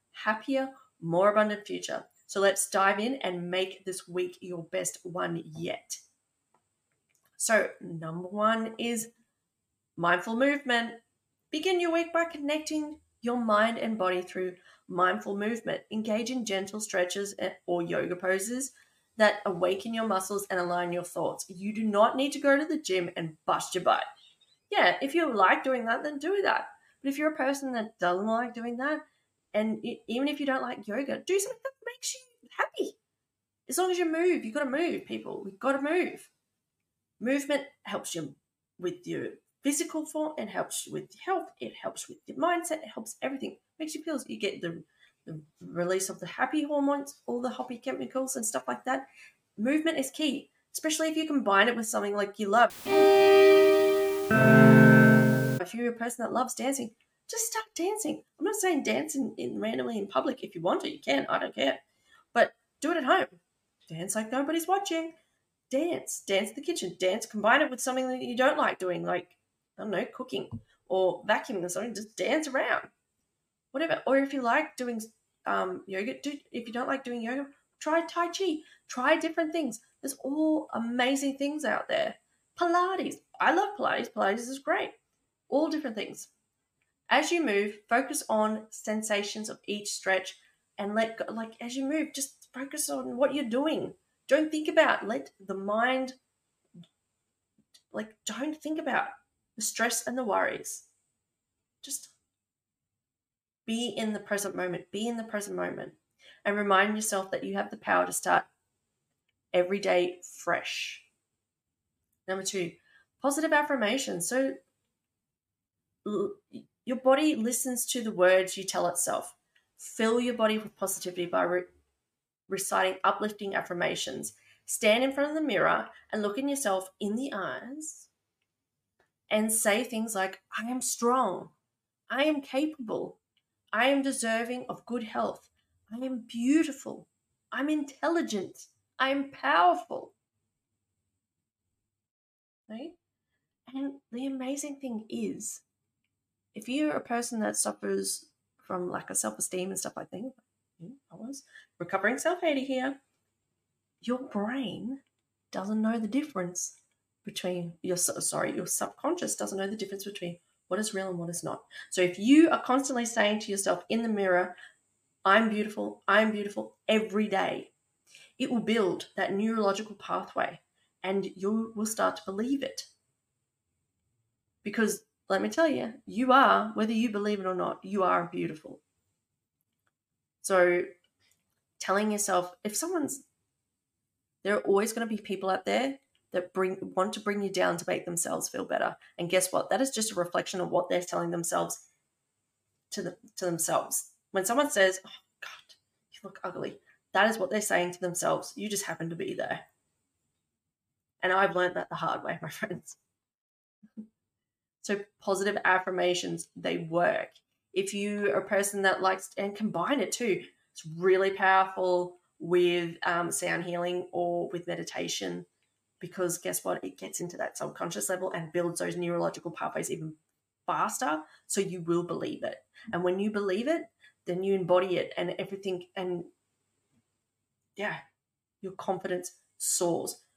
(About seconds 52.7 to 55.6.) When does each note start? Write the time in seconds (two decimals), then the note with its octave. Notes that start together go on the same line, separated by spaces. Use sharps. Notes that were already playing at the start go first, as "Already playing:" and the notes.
52.87 D#4 G4
54.31 C3 D#3 A3